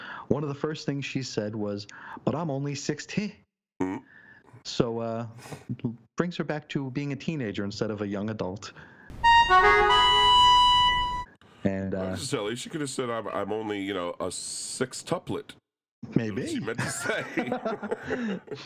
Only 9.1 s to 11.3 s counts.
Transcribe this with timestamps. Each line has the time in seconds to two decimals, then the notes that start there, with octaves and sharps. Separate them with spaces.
9.24 A#5
9.50 F#4
9.63 G#4
9.89 B5